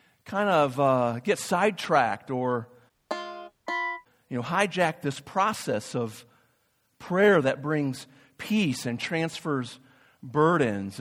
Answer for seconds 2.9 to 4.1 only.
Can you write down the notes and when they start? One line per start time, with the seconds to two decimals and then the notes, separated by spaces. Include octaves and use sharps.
3.11 G#3 F4
3.68 F4 B5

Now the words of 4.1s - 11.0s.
you know, hijack this process of prayer that brings peace and transfers burdens?